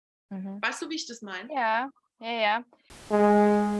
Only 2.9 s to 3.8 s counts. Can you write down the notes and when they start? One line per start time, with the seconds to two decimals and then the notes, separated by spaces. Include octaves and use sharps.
3.11 G#3